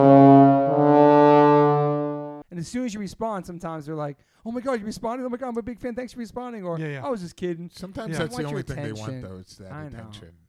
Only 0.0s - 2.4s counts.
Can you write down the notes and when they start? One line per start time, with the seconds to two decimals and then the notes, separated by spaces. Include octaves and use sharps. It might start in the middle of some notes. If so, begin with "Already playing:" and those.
Already playing: C#3
0.69 D3